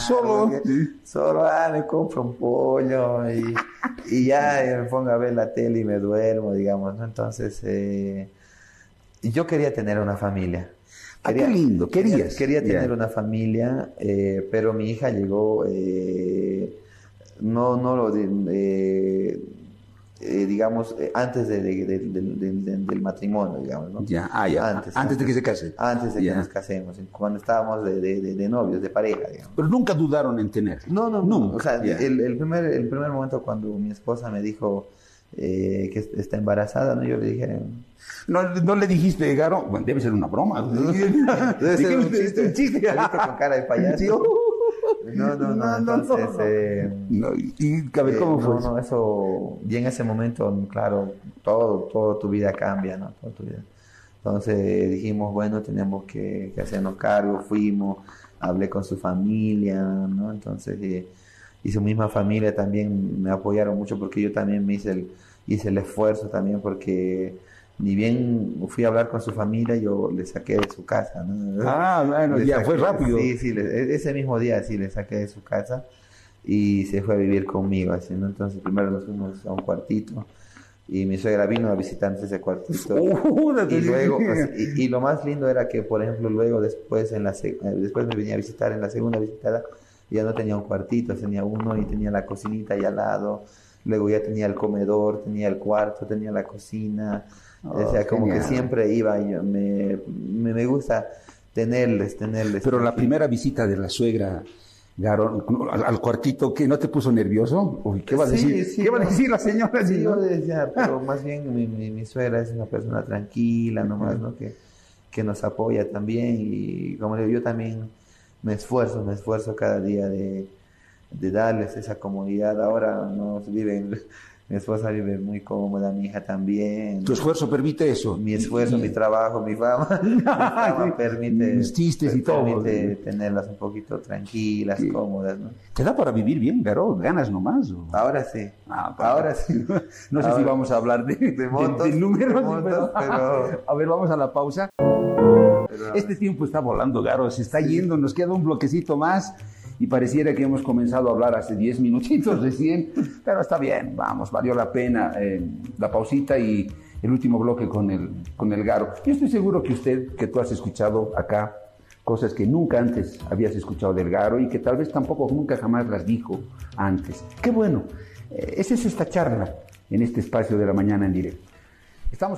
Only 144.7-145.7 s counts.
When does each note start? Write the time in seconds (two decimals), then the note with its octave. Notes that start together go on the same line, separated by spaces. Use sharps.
144.79 C#3 F3 A3 C#5
145.17 A2 F#3 A3 A#4
145.37 C5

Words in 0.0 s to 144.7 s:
Solo. Solo, ah, me compro un pollo y, y ya me pongo a ver la tele y me duermo, digamos, ¿no? Entonces, eh, yo quería tener una familia. Ah, qué lindo, querías. Quería, tener una familia, eh, pero mi hija llegó, eh, no, no lo, eh, digamos, antes de, del matrimonio, digamos, ¿no? Ya, ah, ya. Antes, antes, de que se casen. Antes de que nos casemos, cuando estábamos de, novios, de pareja, digamos. Pero nunca dudaron en tener. No, no, no. O sea, el, el, primer, el primer momento cuando mi esposa me dijo que está embarazada, ¿no? Yo le dije no, no le dijiste, Garo, bueno, debe ser una broma. debe ser un chiste. Un chiste. con cara de payaso. No, no, no, entonces... Eh, ¿Y cómo eh, fue? No, no, eso... Y en ese momento, claro, todo, todo tu vida cambia, ¿no? Toda tu vida. Entonces dijimos, bueno, tenemos que, que hacernos cargo, fuimos, hablé con su familia, ¿no? Entonces, eh, y su misma familia también me apoyaron mucho porque yo también me hice el, hice el esfuerzo también porque ni bien fui a hablar con su familia, yo le saqué de su casa. ¿no? Ah, bueno, Le ya saqué- fue rápido. Sí, sí, le- e- ese mismo día sí le saqué de su casa y se fue a vivir conmigo. Así, ¿no? Entonces primero nos fuimos a un cuartito y mi suegra vino a visitarnos ese cuartito. Uh, y luego, y, y lo más lindo era que, por ejemplo, luego después, en la eh, después me venía a visitar en la segunda visitada, ya no tenía un cuartito, tenía uno y tenía la cocinita ahí al lado. Luego ya tenía el comedor, tenía el cuarto, tenía la cocina. Oh, o sea, como genial. que siempre iba y yo me, me, me gusta tenerles, tenerles. Pero la primera visita de la suegra, Garo, al, al cuartito, ¿qué no te puso nervioso? Uy, ¿qué va a Sí, decir? sí, ¿Qué va a decir la señora? Sí, yo decía, pero más bien mi, mi, mi suegra es una persona tranquila nomás, ¿no? Que, que nos apoya también y como digo, yo también me esfuerzo, me esfuerzo cada día de, de darles esa comodidad. Ahora nos viven, mi esposa vive muy cómoda, mi hija también. Tu esfuerzo permite eso. Mi esfuerzo, mi trabajo, mi fama, mi fama Sí. permite, Mis chistes y todo. permite tenerlas un poquito tranquilas, Sí. cómodas, ¿no? ¿Te da para vivir bien, Garo? ¿Ganas nomás? o? Ahora sí. Ah, para- Ahora sí. No sé si Ahora- vamos a hablar de, de- montos, de números, de montos, pero- A ver, vamos a la pausa.